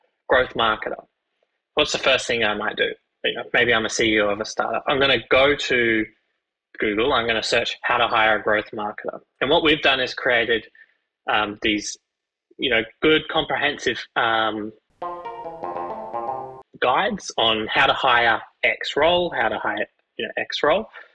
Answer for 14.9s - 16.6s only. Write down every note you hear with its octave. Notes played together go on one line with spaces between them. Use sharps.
F3
A#4
E3
F2
F2
A3
A#2
C3